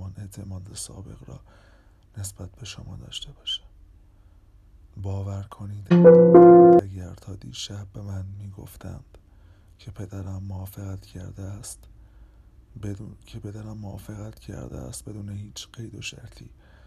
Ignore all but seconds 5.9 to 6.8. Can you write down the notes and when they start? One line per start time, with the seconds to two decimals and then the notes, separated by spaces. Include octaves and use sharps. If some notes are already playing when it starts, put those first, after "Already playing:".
Already playing: F3
6.04 B4
6.34 F4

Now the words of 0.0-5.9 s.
آن اعتماد سابق را نسبت به شما داشته باشم؟ باور کنید